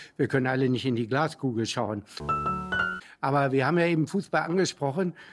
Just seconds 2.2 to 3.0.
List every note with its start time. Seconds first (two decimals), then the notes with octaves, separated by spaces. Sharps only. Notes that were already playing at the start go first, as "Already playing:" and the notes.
Already playing: D2
2.29 E6
2.46 F#3 E6
2.72 F#6
2.79 F6